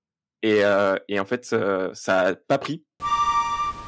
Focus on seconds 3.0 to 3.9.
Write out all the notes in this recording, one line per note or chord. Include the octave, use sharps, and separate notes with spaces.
A#5 D6